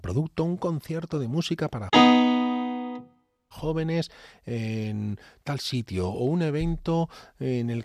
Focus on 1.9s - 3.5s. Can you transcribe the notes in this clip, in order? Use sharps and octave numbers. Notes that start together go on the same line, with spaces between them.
B3 D#4 G#4